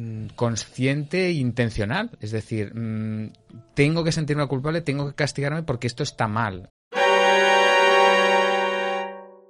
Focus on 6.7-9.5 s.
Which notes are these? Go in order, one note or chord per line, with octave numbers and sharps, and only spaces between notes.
G3 F#4 B4 C#5 G5 A#5